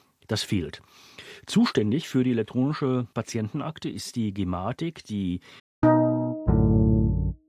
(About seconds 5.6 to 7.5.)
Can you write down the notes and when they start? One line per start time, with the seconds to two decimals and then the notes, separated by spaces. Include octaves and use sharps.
5.83 B2 D#4
6.47 A#1 F#2 A2 D3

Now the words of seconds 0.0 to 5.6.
das fehlt. Zuständig für die elektronische Patientenakte ist die Gematik, die